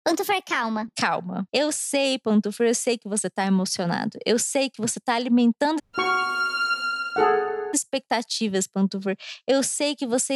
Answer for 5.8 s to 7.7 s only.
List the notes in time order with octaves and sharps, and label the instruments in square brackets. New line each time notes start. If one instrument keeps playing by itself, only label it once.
[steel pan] F#4 C#6 [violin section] F6
[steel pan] G#4 A4 F#5